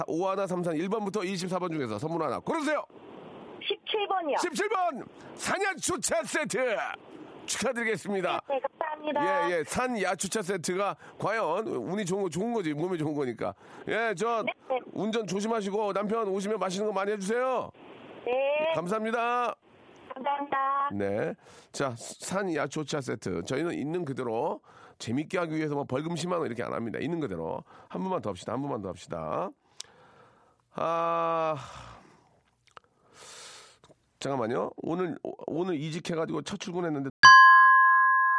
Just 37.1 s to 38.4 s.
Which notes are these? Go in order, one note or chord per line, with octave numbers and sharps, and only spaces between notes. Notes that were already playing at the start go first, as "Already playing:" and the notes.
C6 G#6